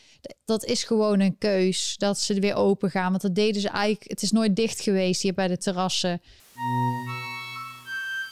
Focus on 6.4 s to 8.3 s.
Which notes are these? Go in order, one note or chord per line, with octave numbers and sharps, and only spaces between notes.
B2 A#5
C#6 E6
G6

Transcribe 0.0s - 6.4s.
dat is gewoon een keus dat ze er weer open gaan. Want dat deden ze eigenlijk. Het is nooit dicht geweest hier bij de terrassen.